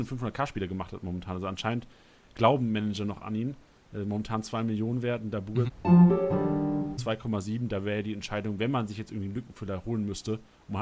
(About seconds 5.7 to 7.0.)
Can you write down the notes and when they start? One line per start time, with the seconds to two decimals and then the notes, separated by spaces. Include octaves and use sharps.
5.85 F3 F4 F#5 A5
6.09 G4 A4 C#5
6.30 D3 D#3 G3 A4